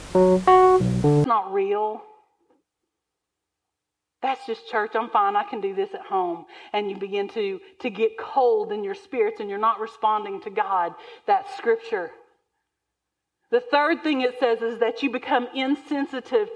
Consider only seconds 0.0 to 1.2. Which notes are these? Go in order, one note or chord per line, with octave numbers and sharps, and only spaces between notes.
F#3
F#4
B1
D3